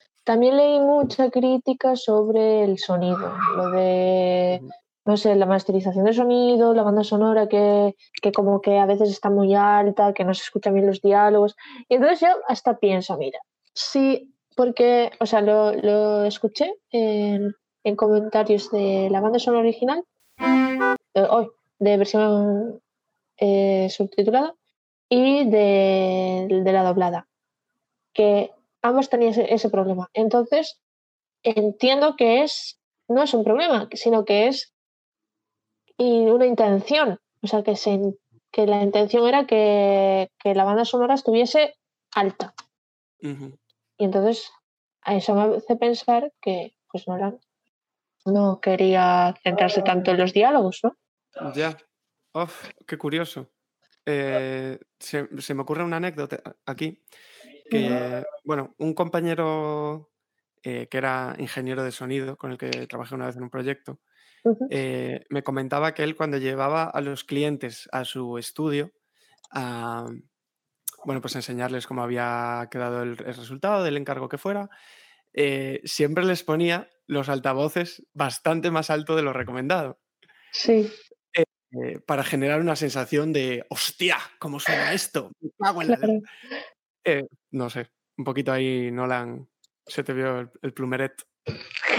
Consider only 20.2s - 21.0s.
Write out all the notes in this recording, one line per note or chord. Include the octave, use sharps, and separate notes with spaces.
C4 E4
G4 B4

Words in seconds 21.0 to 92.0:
de, hoy, de versión eh, subtitulada, y de, de la doblada, que ambos tenían ese, ese problema. Entonces, entiendo que es, no es un problema, sino que es y una intención. O sea, que, se, que la intención era que, que la banda sonora estuviese alta. Y entonces, a eso me hace pensar que, pues, Nolan no quería centrarse tanto en los diálogos, ¿no? Ya. Uf, qué curioso. Eh, se, se me ocurre una anécdota aquí. Que, bueno, un compañero eh, que era ingeniero de sonido, con el que trabajé una vez en un proyecto, eh, me comentaba que él cuando llevaba a los clientes a su estudio, a, bueno, pues enseñarles cómo había quedado el, el resultado del encargo que fuera, eh, siempre les ponía los altavoces bastante más alto de lo recomendado. Sí. eh, para generar una sensación de hostia, ¿cómo suena esto? Me cago en la Claro. leche". Eh, no sé, un poquito ahí, Nolan, se te vio el, el plumeret.